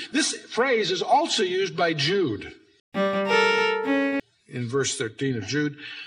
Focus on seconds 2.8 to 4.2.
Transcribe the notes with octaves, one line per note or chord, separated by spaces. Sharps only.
G3
A4 A#4
C#4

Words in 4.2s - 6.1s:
in verse 13 of Jude,